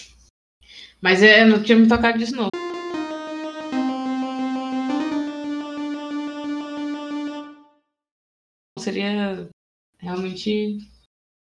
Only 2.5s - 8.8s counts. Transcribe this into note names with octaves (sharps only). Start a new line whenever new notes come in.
F4
F4
D#4
C4
D4
D#4
D4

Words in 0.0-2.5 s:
Mas é, não tinha me tocado disso, não.